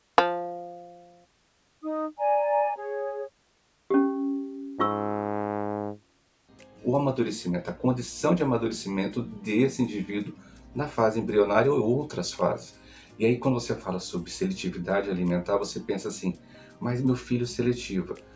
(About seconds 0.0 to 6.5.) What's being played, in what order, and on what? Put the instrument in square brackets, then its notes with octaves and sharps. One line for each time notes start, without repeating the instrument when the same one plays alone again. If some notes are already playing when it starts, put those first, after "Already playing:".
[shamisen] F3
[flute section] D#4 D#6
D5 G#5 A#5
G#4 C#5
[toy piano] C#4 G4
[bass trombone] G#2 [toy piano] F4 C#6 E6